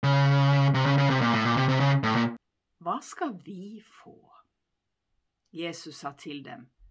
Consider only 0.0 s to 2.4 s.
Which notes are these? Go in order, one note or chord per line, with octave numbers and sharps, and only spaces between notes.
C#3
C3
C#3
C#3
C3
A#2
A2
A#2
C3
C3
C#3
A2
A#2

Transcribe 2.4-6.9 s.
Hva skal vi få? Jesus sa til dem,